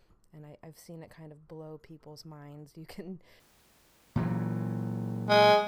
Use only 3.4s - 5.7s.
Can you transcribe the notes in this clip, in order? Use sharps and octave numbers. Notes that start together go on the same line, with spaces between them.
A#2 E3 F#3
G#3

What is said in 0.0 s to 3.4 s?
and I, I've seen it kind of blow people's minds. You can